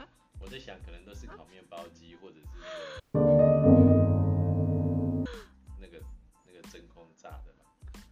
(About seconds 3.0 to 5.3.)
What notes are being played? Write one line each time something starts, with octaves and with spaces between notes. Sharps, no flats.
D#2 D3 D5
D#5
G1 F2 D#3 D#5
D#5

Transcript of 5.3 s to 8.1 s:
那个那个。那个真空炸的吧？